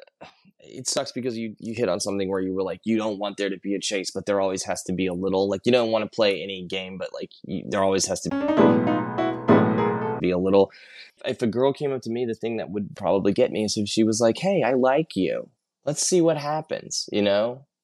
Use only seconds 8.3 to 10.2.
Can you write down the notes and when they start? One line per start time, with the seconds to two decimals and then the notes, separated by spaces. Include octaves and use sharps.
8.31 C#4
8.41 D4
8.48 D#4
8.57 B1 A2 E3 G#3 B3 D4 E4
8.87 D#4 F4
9.18 E4 F#4
9.48 B1 A2 E3 G#3 B3 D4 E4
9.78 G#4 A#4
10.01 A4